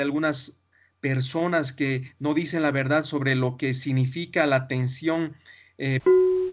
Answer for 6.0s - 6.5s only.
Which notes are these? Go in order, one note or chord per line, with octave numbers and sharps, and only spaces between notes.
F#4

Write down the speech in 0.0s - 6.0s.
algunas personas que no dicen la verdad sobre lo que significa la atención eh,